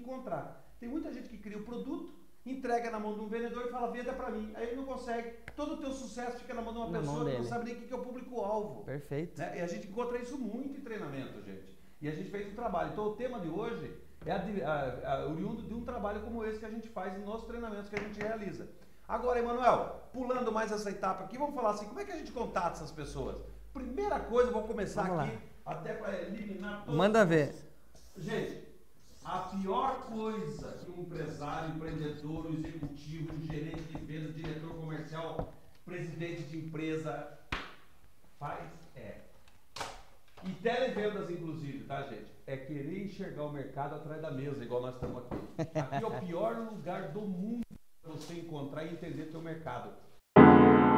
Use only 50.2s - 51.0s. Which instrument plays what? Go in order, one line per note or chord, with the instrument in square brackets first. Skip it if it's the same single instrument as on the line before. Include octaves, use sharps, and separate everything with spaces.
[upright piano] F1 F2 D3 G#3 B3